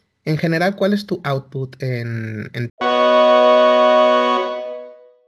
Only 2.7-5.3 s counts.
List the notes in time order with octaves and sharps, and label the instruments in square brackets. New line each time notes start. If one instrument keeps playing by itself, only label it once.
[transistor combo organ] B3 F#4 C#5 [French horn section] B4 D#5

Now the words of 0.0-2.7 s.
en general, ¿cuál es tu output en,